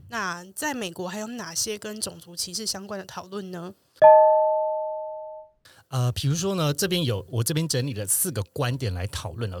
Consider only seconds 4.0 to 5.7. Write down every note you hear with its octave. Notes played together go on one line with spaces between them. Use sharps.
D#5 A5